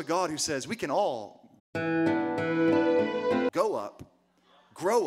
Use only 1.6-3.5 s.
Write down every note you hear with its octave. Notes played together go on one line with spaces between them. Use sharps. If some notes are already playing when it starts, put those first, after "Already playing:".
E3
B3 D4
E3 B4
B3 D4
A3
C4 F4 C5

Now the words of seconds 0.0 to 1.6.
a God who says we can all